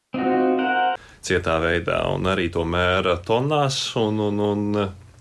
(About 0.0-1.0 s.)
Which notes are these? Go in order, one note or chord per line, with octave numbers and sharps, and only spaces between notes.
C4 D#4 F4 F#4
A#4 C5 F#5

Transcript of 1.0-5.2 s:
cietā veidā, un arī to mēra tonnās. Un, un, un,